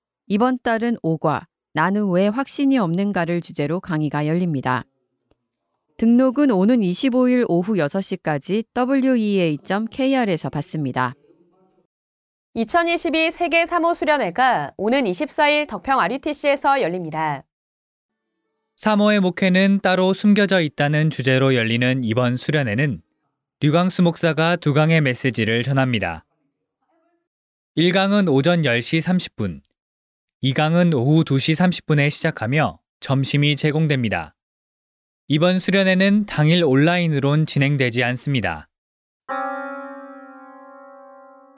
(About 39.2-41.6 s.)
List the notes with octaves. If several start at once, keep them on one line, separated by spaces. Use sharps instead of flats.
C4 C#4 D6 D#6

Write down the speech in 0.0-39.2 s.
이번 달은 5과 나는 왜 확신이 없는가를 주제로 강의가 열립니다. 등록은 오는 25일 오후 6시까지 wea.kr에서 받습니다. 2022 세계 사모 수련회가 오는 24일 덕평 RUTC에서 열립니다. 사모의 목회는 따로 숨겨져 있다는 주제로 열리는 이번 수련회는 류광수 목사가 두 강의 메시지를 전합니다. 1강은 오전 10시 30분, 2강은 오후 2시 30분에 시작하며 점심이 제공됩니다. 이번 수련회는 당일 온라인으론 진행되지 않습니다.